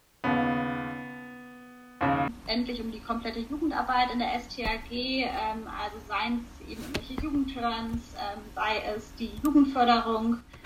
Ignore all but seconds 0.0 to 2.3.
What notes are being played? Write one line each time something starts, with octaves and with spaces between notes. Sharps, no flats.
D#2 C#3 B3
D#2 C#3